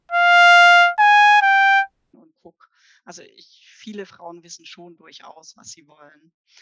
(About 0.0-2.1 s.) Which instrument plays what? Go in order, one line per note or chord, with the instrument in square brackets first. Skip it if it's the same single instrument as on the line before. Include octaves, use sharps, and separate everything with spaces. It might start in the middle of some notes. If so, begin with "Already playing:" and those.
[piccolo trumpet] F5
G#5
G5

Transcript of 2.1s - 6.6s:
und guck. Also ich, viele Frauen wissen schon durchaus, was sie wollen.